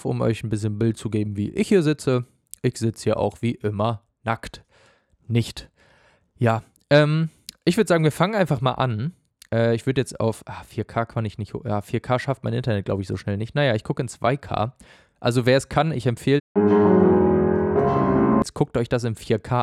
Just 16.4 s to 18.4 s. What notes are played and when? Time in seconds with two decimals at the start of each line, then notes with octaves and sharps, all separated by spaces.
16.56 G#2 G#3
16.71 G#2 G#3
16.85 F#2 F#3
17.00 E2 E3
17.75 C#2 C#3
17.95 C2 C3
18.15 A2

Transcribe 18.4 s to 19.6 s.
es, guckt euch das in 4K